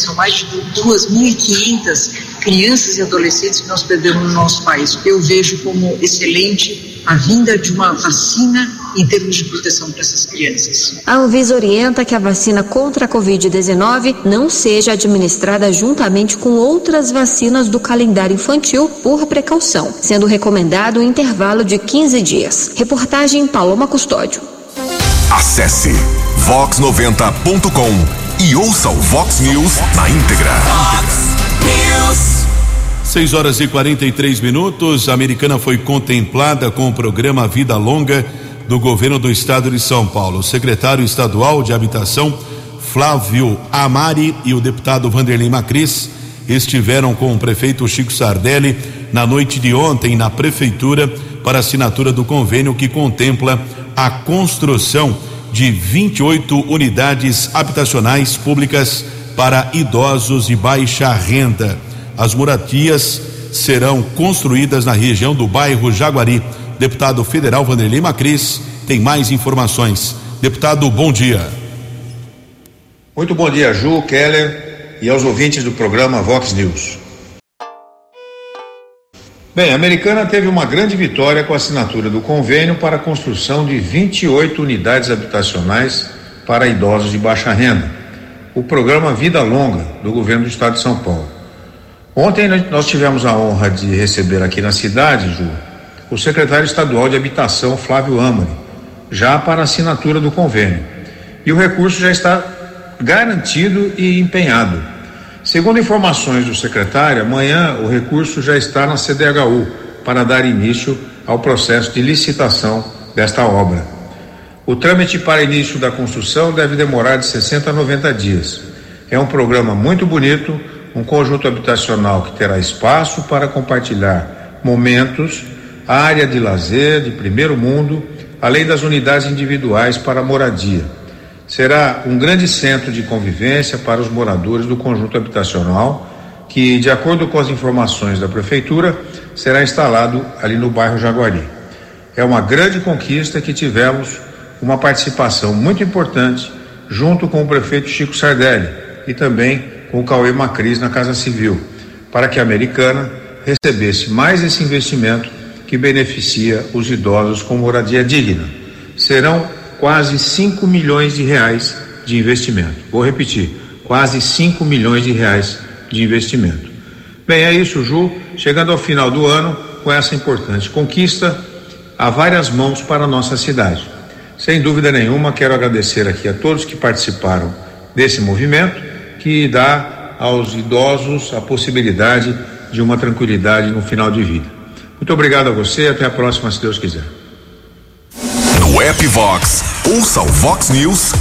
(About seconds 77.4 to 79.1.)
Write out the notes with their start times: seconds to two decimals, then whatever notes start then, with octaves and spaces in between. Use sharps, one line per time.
77.60 G#3 A#3 D4
78.14 B4
78.55 G4 A4